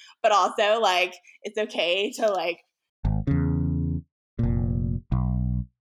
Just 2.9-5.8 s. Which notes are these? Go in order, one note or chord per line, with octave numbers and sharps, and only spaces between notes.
G#1
E2 C#3
F1 A#2
B1